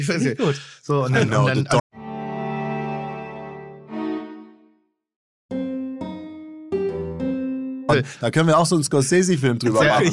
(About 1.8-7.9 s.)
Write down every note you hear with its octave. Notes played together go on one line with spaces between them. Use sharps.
D2 F#3 A3 G4 E5
A3 D#4 F#4
C4
D#4
G4
E2
C4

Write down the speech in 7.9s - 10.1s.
also, da können wir auch so einen Scorsese-Film drüber machen.